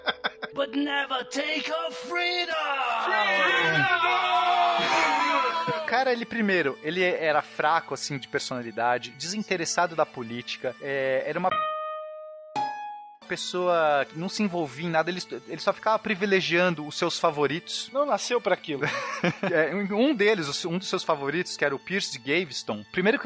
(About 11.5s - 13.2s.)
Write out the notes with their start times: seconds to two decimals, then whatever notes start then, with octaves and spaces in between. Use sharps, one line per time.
11.51 D#5
12.56 G#5